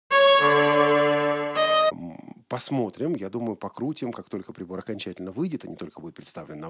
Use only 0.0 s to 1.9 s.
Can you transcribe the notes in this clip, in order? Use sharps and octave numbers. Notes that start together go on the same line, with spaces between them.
C#5
D3
D#5